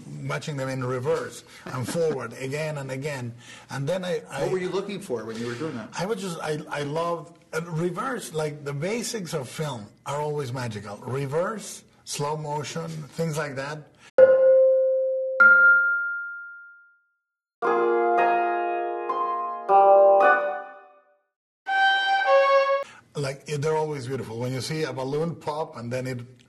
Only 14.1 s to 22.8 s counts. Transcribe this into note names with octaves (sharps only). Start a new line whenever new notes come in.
C5
F6
A#3 F4 G#4
D#5 G#5 A#5
C6
G3
D5 F#5 D#6
G5
C#5